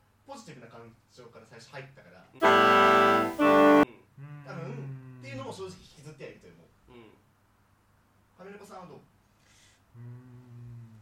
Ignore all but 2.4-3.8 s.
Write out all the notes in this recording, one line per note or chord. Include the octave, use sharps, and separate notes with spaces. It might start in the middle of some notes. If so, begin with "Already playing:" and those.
A2 G3 B3 E4 G4
G2 D3 A3 D4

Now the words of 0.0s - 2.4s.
ポジティブな感情から最初入ったからうん。